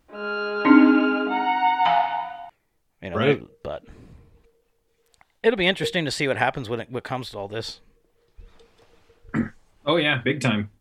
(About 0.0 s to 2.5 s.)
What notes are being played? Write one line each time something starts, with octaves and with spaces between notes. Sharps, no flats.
G#3 F6
C4 D4 D#4
F#5 A#5
F5 G#5 B5